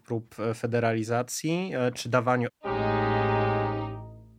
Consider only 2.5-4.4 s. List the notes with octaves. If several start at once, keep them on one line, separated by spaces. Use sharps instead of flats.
A1 G#3 C4 C#4 D#4 G4